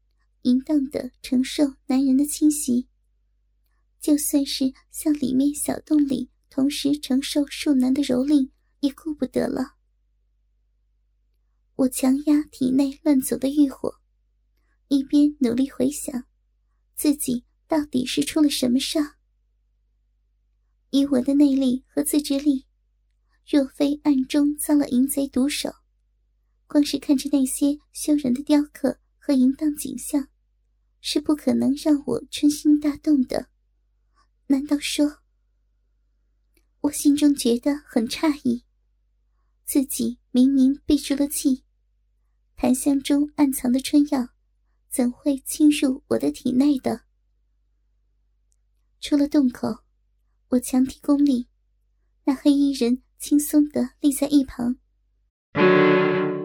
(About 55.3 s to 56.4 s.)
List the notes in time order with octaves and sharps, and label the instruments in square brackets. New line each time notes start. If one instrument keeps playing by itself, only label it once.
[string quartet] D3 D#3 F#3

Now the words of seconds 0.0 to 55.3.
淫荡的承受男人的侵袭。就算是向里面小洞里同时承受数男的蹂躏，也顾不得了。我强压体内乱走的欲火，一边努力回想，自己到底是出了什么事。以我的内力和自制力，若非暗中遭了淫贼毒手，光是看着那些羞人的雕刻和淫荡景象，是不可能让我春心大动的。难道说？我心中觉得很诧异，自己明明闭住了气，檀香中暗藏的春药，怎会侵入我的体内的？出了洞口，我强提功力，那黑衣人轻松的立在一旁，